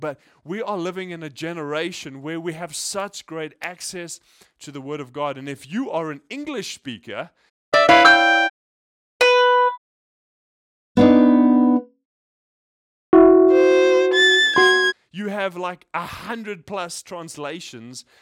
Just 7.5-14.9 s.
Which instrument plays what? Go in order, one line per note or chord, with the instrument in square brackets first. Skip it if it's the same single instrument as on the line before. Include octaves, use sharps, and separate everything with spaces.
[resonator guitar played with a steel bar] D5 [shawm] E5
[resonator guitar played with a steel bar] E4 C#5 F5 [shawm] B4
[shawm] G5 [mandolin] E6 G6
[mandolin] B4
[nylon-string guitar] B3 D4 D#4
[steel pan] E4 [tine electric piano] F#4
[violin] C5
A6
[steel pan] F#4 C6 [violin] G#6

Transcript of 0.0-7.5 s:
But we are living in a generation where we have such great access to the Word of God. And if you are an English speaker,